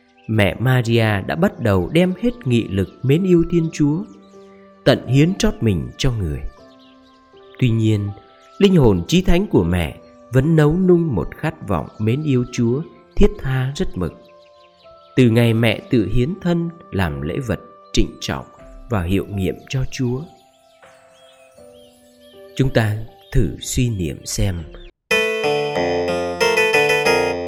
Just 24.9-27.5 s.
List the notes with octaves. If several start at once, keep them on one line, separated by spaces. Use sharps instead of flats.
A3 A4 B4
D3
F2
F3
A3 A#4 C5
A4 B4
D3 A4 B4
A4 B4
F2 G#4 A#4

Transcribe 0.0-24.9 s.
Mẹ Maria đã bắt đầu đem hết nghị lực mến yêu Thiên Chúa Tận hiến trót mình, cho người. Tuy nhiên, Linh hồn trí thánh của mẹ Vẫn nấu nung một khát vọng mến yêu Chúa, Thiết tha rất mực. Từ ngày mẹ tự hiến thân Làm lễ vật trịnh trọng Và hiệu nghiệm cho Chúa. Chúng ta thử suy niệm xem,